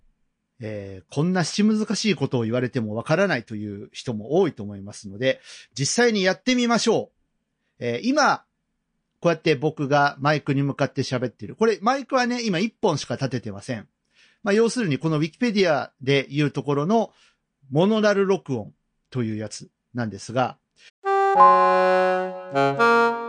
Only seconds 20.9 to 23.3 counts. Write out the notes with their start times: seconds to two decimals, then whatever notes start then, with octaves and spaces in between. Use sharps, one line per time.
21.05 G4
21.36 F#3 G#5 C6
22.54 C#3
22.79 A#3